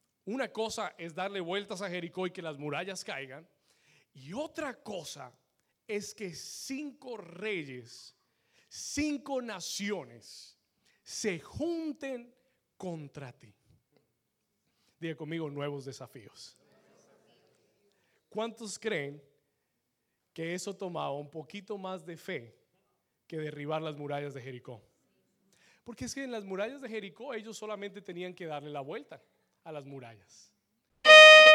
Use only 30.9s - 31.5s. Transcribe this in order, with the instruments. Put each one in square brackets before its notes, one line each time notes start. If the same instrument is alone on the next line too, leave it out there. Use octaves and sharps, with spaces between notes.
[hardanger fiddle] D#5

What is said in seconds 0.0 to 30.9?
una cosa es darle vueltas a Jericó y que las murallas caigan, y otra cosa es que cinco reyes, cinco naciones se junten contra ti. Diga conmigo nuevos desafíos. ¿Cuántos creen que eso tomaba un poquito más de fe que derribar las murallas de Jericó? Porque es que en las murallas de Jericó ellos solamente tenían que darle la vuelta a las murallas.